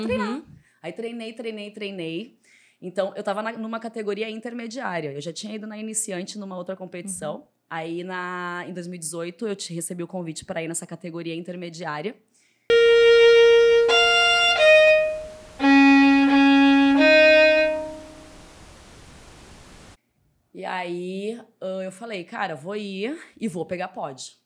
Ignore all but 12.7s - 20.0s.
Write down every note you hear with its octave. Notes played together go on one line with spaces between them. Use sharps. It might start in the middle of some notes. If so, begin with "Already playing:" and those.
Already playing: A#4
F5
D#5
C#4
C#4
D#4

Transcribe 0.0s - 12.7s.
treinar. Aí treinei, treinei, treinei. Então, eu tava na, numa categoria intermediária. Eu já tinha ido na iniciante numa outra competição. Uhum. Aí, na, em 2018, eu te recebi o convite para ir nessa categoria intermediária.